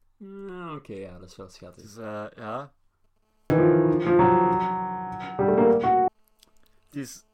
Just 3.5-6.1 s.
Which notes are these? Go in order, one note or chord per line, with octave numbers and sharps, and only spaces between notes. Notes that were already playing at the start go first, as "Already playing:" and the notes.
Already playing: D#3 E3
F3
F3
F#3
G3
A3
A#3
F#4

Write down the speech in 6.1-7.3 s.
Het is...